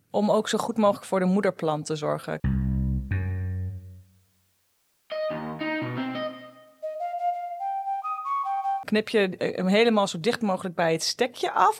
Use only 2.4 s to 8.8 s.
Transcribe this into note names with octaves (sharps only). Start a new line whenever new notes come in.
C2
F#2
D#5
D#2
D#4
B2
C4
D#5
D#5
F5
F5
F5
G5
G5
D#6
C#6
G5
G5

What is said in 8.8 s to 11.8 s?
Knip je hem helemaal zo dicht mogelijk bij het stekje af?